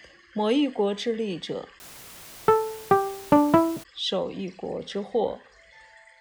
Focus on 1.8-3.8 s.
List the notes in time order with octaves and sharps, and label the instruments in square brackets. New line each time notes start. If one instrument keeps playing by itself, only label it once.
[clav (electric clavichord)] A4
G4
D4
E4